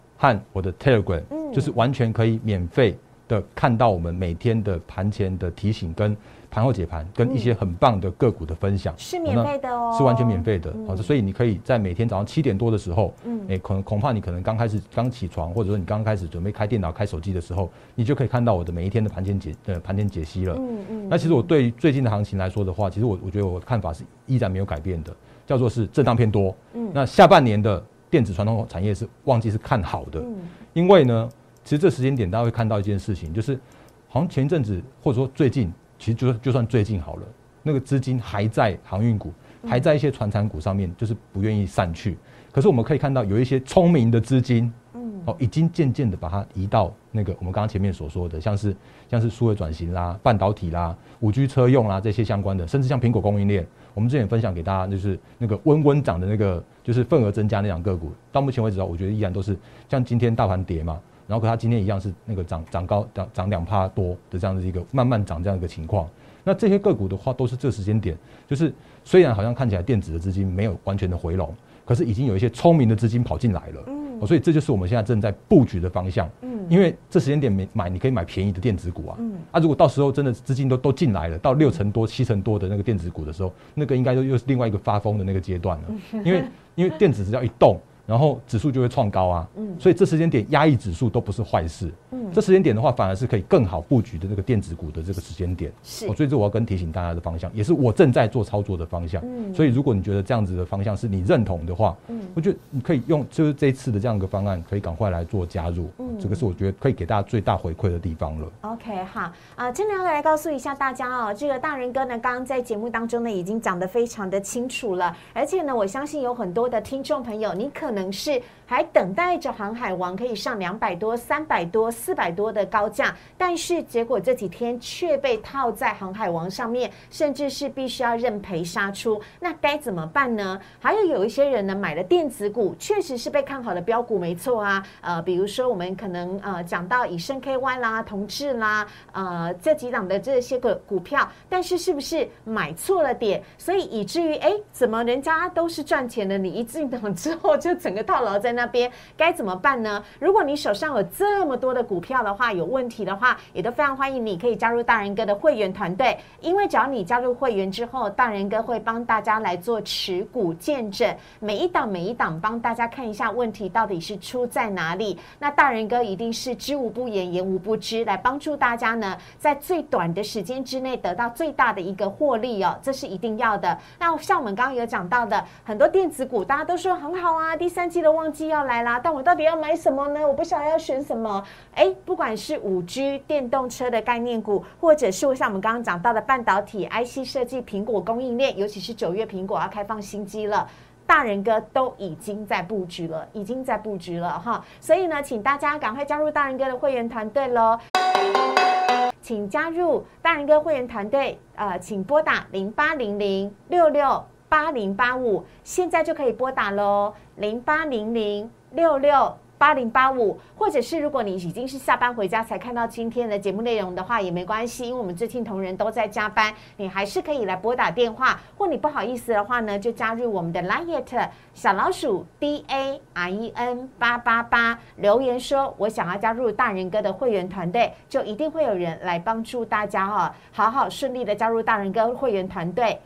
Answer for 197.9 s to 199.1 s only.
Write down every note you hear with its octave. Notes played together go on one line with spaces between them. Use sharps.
F#4
G3
C4
F#4
B3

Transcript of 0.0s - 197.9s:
和我的 Telegram。就是完全可以免费的看到我们每天的盘前的提醒跟盘后解盘，跟一些很棒的个股的分享，是免费的哦，是完全免费的。好，所以你可以在每天早上七点多的时候，嗯，哎，可能恐怕你可能刚开始刚起床，或者说你刚开始准备开电脑、开手机的时候，你就可以看到我的每一天的盘前解呃盘前解析了。嗯嗯。那其实我对最近的行情来说的话，其实我我觉得我的看法是依然没有改变的，叫做是震荡偏多。嗯。那下半年的电子传统产业是旺季是看好的，嗯，因为呢。其实这时间点，大家会看到一件事情，就是好像前一阵子，或者说最近，其实就就算最近好了，那个资金还在航运股，还在一些船产股上面，就是不愿意散去。可是我们可以看到，有一些聪明的资金，嗯，哦，已经渐渐的把它移到。那个我们刚刚前面所说的，像是 像是数位转型啦、半导体啦、五 G 车用啦这些相关的，甚至像苹果供应链，我们之前分享给大家就是那个温温涨的那个就是份额增加那两个股，到目前为止啊，我觉得依然都是 像今天大盘跌嘛，然后可它今天一样是那个涨涨高涨涨两帕多的这样的一个慢慢涨这样一个情况。那这些个股的话，都是这时间点，就是虽然好像看起来电子的资金没有完全的回笼，可是已经有一些聪明的资金跑进来了。嗯所以这就是我们现在正在布局的方向。嗯，因为这时间点没买，你可以买便宜的电子股啊。嗯，啊，如果到时候真的资金都都进来了，到六成多、七成多的那个电子股的时候，那个应该又又是另外一个发疯的那个阶段了。因为因为电子只要一动。然后指数就会创高啊，嗯，所以这时间点压抑指数都不是坏事，嗯，这时间点的话反而是可以更好布局的这个电子股的这个时间点，是，所以这我要跟提醒大家的方向，也是我正在做操作的方向，嗯，所以如果你觉得这样子的方向是你认同的话，嗯，我觉得你可以用就是这一次的这样一个方案，可以赶快来做加入，嗯，这个是我觉得可以给大家最大回馈的地方了。OK，好，啊，真的要来告诉一下大家哦，这个大人哥呢，刚刚在节目当中呢已经讲得非常的清楚了，而且呢，我相信有很多的听众朋友，你可能能是还等待着航海王可以上两百多、三百多、四百多的高价，但是结果这几天却被套在航海王上面，甚至是必须要认赔杀出，那该怎么办呢？还有有一些人呢买了电子股，确实是被看好的标股，没错啊。呃，比如说我们可能呃讲到以盛 KY 啦、同志啦，呃这几档的这些个股票，但是是不是买错了点，所以以至于哎，怎么人家都是赚钱的，你一进场之后就整个套牢在。那边该怎么办呢？如果你手上有这么多的股票的话，有问题的话，也都非常欢迎你可以加入大人哥的会员团队。因为只要你加入会员之后，大人哥会帮大家来做持股见证，每一档每一档帮大家看一下问题到底是出在哪里。那大人哥一定是知无不言，言无不知，来帮助大家呢，在最短的时间之内得到最大的一个获利哦，这是一定要的。那像我们刚刚有讲到的很多电子股，大家都说很好啊，第三季的旺季。要来啦，但我到底要买什么呢？我不晓得要选什么。哎，不管是五 G 电动车的概念股，或者是像我们刚刚讲到的半导体、IC 设计、苹果供应链，尤其是九月苹果要开放新机了，大人哥都已经在布局了，已经在布局了哈。所以呢，请大家赶快加入大人哥的会员团队喽！